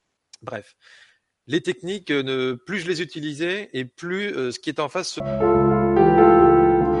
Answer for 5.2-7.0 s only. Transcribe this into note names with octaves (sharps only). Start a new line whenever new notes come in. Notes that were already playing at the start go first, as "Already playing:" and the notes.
Already playing: C#2 C#5 E5
F4 A4
C#2
F4
E3 G4
F4 A4
C#2 G4
D3 F4 A4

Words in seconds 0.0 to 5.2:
Bref, les techniques, ne, plus je les utilisais et plus ce qui était en face se